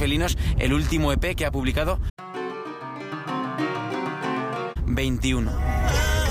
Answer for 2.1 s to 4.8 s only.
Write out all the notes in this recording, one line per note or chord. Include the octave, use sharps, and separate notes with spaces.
F#3
C4 F#4 A4
G3
A#3 D#4
C3
G3 D4
D#3
F#3 A3 C4
C3
D#3 F#3 A#3 D#4
A#2
F#3 C4 G4
D#3
A3 C4 F#4 A4
C3
F#3 A#3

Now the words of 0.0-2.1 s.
Felinos, el último EP que ha publicado